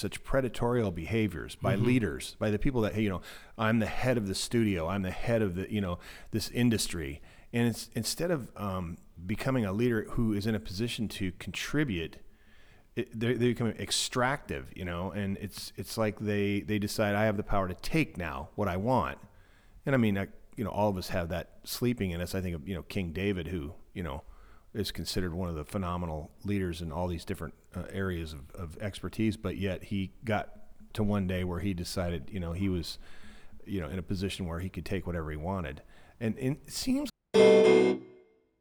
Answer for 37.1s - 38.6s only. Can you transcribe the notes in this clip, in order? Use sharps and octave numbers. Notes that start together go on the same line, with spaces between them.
C2 B2 A3
C2 B2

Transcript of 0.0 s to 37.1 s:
such predatorial behaviors by leaders by the people that hey you know i'm the head of the studio i'm the head of the you know this industry. And it's instead of um, becoming a leader who is in a position to contribute it, they they become extractive, you know, and it's it's like they they decide I have the power to take now what I want, and I mean, I, you know, all of us have that sleeping in us. I think of you know King David, who you know is considered one of the phenomenal leaders in all these different uh, areas of, of expertise, but yet he got to one day where he decided, you know, he was, you know, in a position where he could take whatever he wanted, and, and it seems